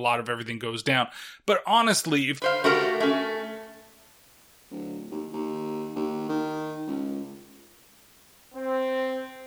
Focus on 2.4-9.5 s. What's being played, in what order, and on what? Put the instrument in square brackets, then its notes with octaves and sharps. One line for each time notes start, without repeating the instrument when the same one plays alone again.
[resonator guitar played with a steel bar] B4 C5 F5
A3 F#4 G4 A#4
A3 C#4
[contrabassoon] D1
D#2
D#2
D#2
D#3
C#2
[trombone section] C4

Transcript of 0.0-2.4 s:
lot of everything goes down. But honestly, if